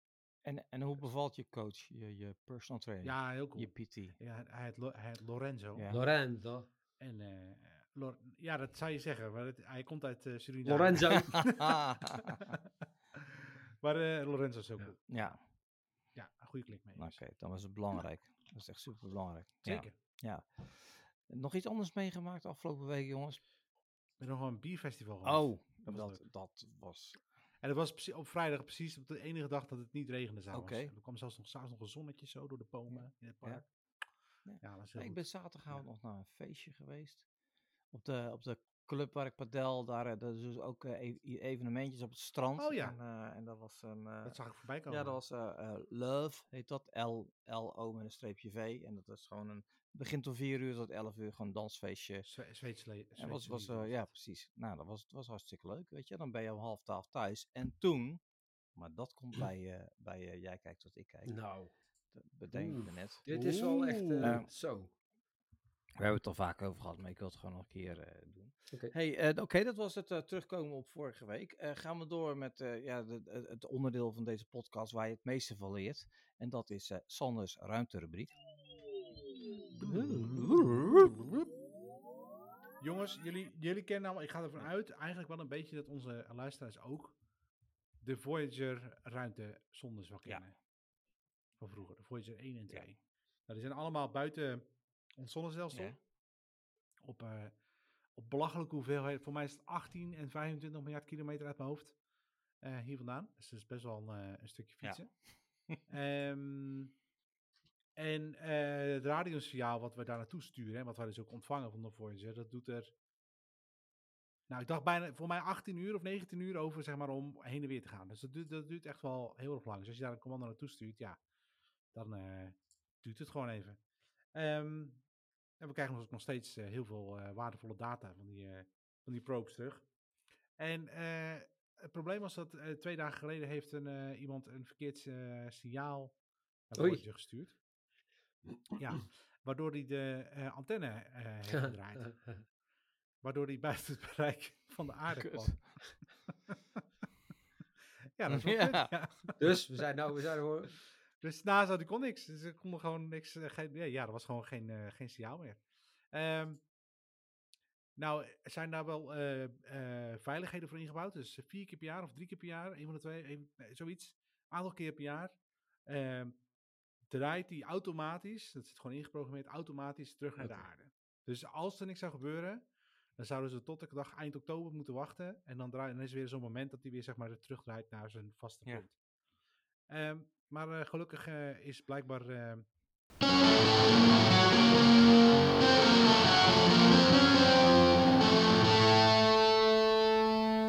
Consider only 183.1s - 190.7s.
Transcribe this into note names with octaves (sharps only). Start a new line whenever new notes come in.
C#4 C#5
F#3
A3 A4
A2
A3 A4
C4
F#3 A#3
A3
F#3
F#3 F#4
F#3
A#3 A#4
C#3 A#3 A#4
F#2
C#3
F#3 C4 C5
A4
A#3 A#4
F#3
A3 A4
F#2
F#3 F#4
F3 A3 A4
A#3 A#4
F3
C4 C5
F#2
C#4 C#5
F#2 C4 C5
F3
F#2
F3 A3 A4
A2
A3 A4
A2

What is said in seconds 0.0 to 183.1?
En, en hoe bevalt je coach, je, je personal trainer, Ja, heel cool. je PT? Ja, hij heet, Lo- hij heet Lorenzo. Ja. Lorenzo. En, eh, Lor- ja, dat zou je zeggen, maar het- hij komt uit eh Suriname. Lorenzo. maar eh, Lorenzo is ook Ja. cool. ja, Ja, een goede klik mee. nou, oké, dan was het belangrijk. Dat is echt super belangrijk. Zeker. Ja. Nog iets anders meegemaakt afgelopen week, jongens? We hebben nog wel een bierfestival gehad. Oh, dat was dat, was. En dat was precies- op vrijdag precies op de enige dag dat het niet regende s'avonds. Oké. Er kwam zelfs nog, s'avonds nog een zonnetje zo door de bomen in het Ja. park. Ja. Ja, heel ik ben zaterdagavond Ja. nog naar een feestje geweest. Op de, op de club waar ik padel, daar eh, daar is dus ook eh, e- evenementjes op het strand. Oh ja. En, eh, en dat was een... Dat zag ik voorbij komen. ja, dat was Love, heet dat. L, L-O met een streepje V. En dat is gewoon een... Begint om 4 uur tot 11 uur, gewoon een dansfeestje. Zwe Zweedse En was, was, ja, precies. Nou, dat was, het was hartstikke leuk, weet je. Dan ben je om half twaalf thuis. En toen, maar dat komt bij, bij jij kijkt wat ik kijk. Nou, Dat bedenk ik me net. dit is wel echt Ja. zo. We hebben het al vaak over gehad, maar ik wil het gewoon nog een keer eh, doen. Oké. Hey, eh, oké, dat was het eh, terugkomen op vorige week. Eh, gaan we door met eh, ja, de, het- het onderdeel van deze podcast waar je het meeste van leert. En dat is eh Sanders ruimterubriek. Jongens, jullie, jullie kennen allemaal, ik ga ervan uit, eigenlijk wel een beetje dat onze luisteraars ook de Voyager ruimtezondes wel Ja. kennen. Van vroeger, de Voyager 1 en 2. Nou, die zijn allemaal buiten ons zonnestelsel. Ja. Op, eh, op belachelijke hoeveelheid. Voor mij is het 18 en 25 miljard kilometer uit mijn hoofd. eh, hier vandaan. Dus dat is best wel een, eh, een stukje Ja. fietsen. Ehm, en het radiosignaal wat we daar naartoe sturen, en wat wij dus ook ontvangen van de Voyager, dat doet er, nou ik dacht bijna, voor mij 18 uur of 19 uur over, zeg maar, om heen en weer te gaan. Dus dat duurt, dat duurt echt wel heel erg lang. Dus als je daar een commando naartoe stuurt, ja, dan eh, duurt het gewoon even. Ehm, en we krijgen nog, nog steeds eh, heel veel eh, waardevolle data van die, eh, van die probes terug. En het probleem was dat twee dagen geleden heeft een, iemand een verkeerd signaal naar. Voyager gestuurd. Ja, waardoor hij de antenne heeft gedraaid. Waardoor hij buiten het bereik van de aarde Kut. kwam. ja, dat is wel Ja. dus we zijn nou, we zijn gewoon... Dus NASA die kon niks. Dus er kon gewoon niks. eh, geen, ja, er was gewoon geen, eh, geen signaal meer. Ehm, nou, zijn daar wel eh, veiligheden voor ingebouwd. Dus vier keer per jaar of drie keer per jaar, een van de twee, een- nee, zoiets. Aantal keer per jaar. ehm, draait die automatisch, dat zit gewoon ingeprogrammeerd, automatisch terug naar de aarde. Dus als er niks zou gebeuren, dan zouden ze tot de dag eind oktober moeten wachten. En dan, draai, dan is er weer zo'n moment dat hij weer zeg maar terugdraait naar zijn vaste Ja. punt. Maar eh, gelukkig eh, is blijkbaar eh,